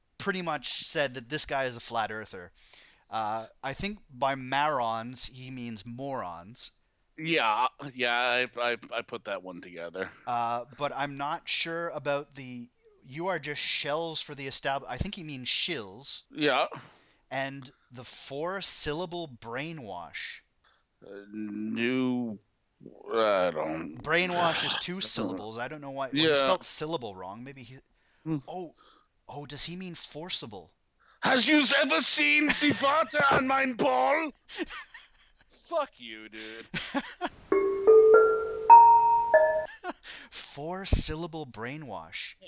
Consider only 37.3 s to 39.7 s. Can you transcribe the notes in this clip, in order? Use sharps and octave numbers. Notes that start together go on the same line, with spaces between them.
G4
A4
B4
A#5
D#5